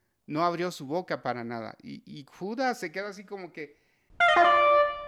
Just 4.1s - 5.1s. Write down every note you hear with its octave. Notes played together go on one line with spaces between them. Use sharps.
F5
D#5
F4
D5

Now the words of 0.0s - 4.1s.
no abrió su boca para nada. Y, y Judas se queda así como que,